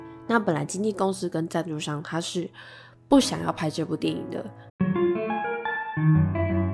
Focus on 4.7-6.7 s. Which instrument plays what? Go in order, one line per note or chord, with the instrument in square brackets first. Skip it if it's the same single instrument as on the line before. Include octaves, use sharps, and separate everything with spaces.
[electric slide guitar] F#3
F4
A3
G#5
A#4
A5
D#3
F#2
E4
F#2